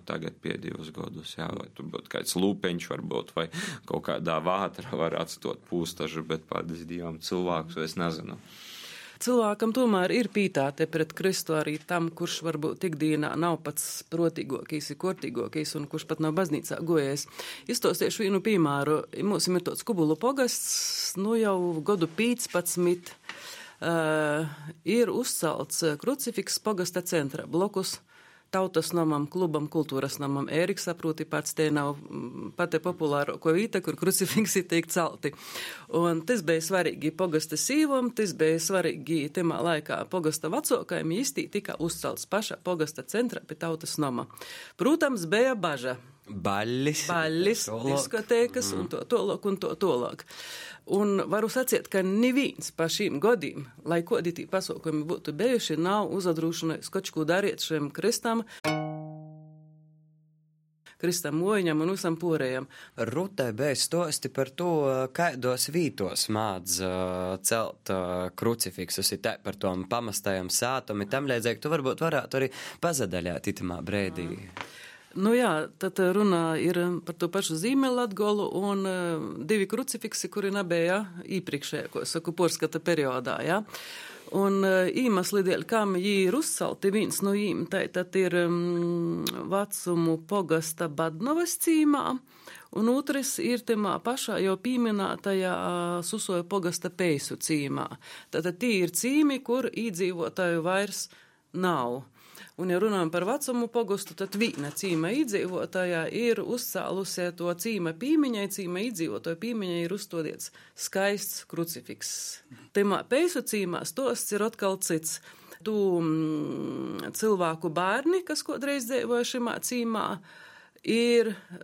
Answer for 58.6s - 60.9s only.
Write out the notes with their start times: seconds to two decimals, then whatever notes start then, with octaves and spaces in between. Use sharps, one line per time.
58.64 D#3 F#5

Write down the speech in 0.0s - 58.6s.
tagad pēdējos gadus, jā, vai tur būtu kāds lūpeņš varbūt, vai kaut kāda kādā vātrā var atstot pūstažu, bet paldies Dievam cilvēkus es nezinu. Cilvēkam tomēr ir pītāte pret Kristu arī tam, kurš varbūt ikdienā nav pats protīgākais, ir kortīgākais un kurš pat nav baznīcā gojies. Iztosiešu vienu piemēru. Mums ir tāds kubulu pogasts, nu jau godu 15. Uh, ir uzcelts krucifiks pogasta centra blokus tautas namam, klubam, kultūras namam. Ēriks saproti pats, te nav mm, pati populāro vīta, kur krucifiksi tiek celti. Un tas bija svarīgi pogasta sīvam, tas bija svarīgi temā laikā pogasta vecokajam īstī tika uzcelts paša pogasta centra pie tautas nama. Protams, bija baža. Baļļis, Baļļis diskotēkas mm. un to tolok un to tolok. Un varu sacīt, ka neviens pa šīm godīm, lai kodi tī pasaukumi būtu bijuši, nav uzadrūšanais kaut ko darīt šiem kristam,